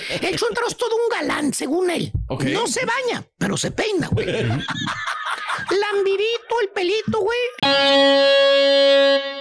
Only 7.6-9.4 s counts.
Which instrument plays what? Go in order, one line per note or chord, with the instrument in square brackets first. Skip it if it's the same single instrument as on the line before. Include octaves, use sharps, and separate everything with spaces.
[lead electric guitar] C#5 G#5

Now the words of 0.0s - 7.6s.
El chúntaro es todo un galán, según él. No se baña, pero se peina, güey. Lambidito el pelito, güey,